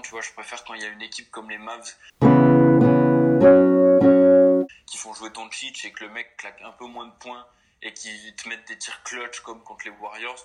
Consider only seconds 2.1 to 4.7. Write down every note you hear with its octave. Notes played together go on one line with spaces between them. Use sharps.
C#3 E3 B3
C#3 E3 B3
F#3 C#4 F#4 C#5
F#3 C#4 F#4 C#5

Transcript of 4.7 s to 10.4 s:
qui font jouer ton cheat et que le mec claque un peu moins de points et qui te mettent des tirs clutch comme contre les Warriors.